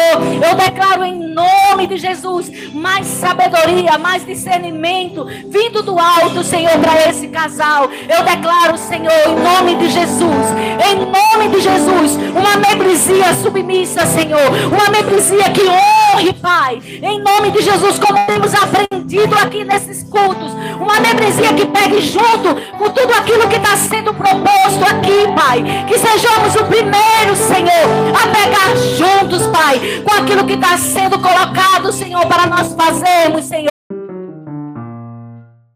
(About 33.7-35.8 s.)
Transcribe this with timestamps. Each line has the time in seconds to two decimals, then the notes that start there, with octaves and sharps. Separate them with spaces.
33.90 G3
34.09 F#3
34.28 D#3
34.47 D3
34.76 A#2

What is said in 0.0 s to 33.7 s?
Eu declaro em nome de Jesus mais sabedoria, mais discernimento vindo do alto, Senhor, para esse casal. Eu declaro, Senhor, em nome de Jesus, em nome de Jesus, uma membresia submissa, Senhor, uma membresia que honre, Pai, em nome de Jesus, como temos aprendido aqui nesses cultos, uma membresia que pegue junto com tudo aquilo que está sendo proposto aqui, Pai, que sejamos o primeiro, Senhor, a pegar juntos, Pai, com aquilo que está sendo colocado, Senhor, para nós fazermos, Senhor.